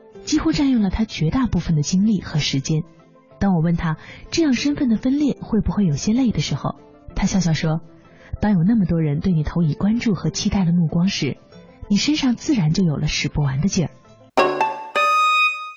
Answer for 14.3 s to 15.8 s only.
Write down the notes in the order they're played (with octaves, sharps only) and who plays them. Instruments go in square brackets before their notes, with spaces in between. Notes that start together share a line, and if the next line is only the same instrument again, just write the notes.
[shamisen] D3 F#4 C#5
A5
[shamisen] D5 [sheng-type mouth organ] D#6